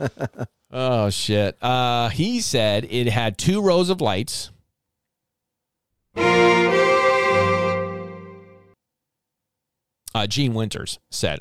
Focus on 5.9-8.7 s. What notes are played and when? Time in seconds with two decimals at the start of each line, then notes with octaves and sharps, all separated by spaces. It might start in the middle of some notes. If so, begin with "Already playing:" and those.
6.17 A#2 F3 A#3 F4 A#4
6.71 G4 C5
7.25 G2 F3 A#3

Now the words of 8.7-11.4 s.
Uh Gene Winters said.